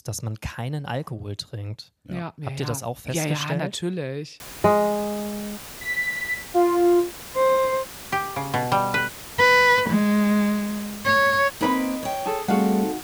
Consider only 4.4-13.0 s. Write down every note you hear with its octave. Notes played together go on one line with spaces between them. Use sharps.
G#3
B6
F4
C5
G4
C#3
B2
G3
B4
B4
G#3
C#5
A#3 C4 D#4 B4 B5
C#5 G5
G#4 A4
G3 A3 C4 F#4 G#4 A4 F5 F#5
D#4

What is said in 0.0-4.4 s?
dass man keinen Alkohol trinkt. Ja. Habt ihr das auch Ja, ja, festgestellt? natürlich.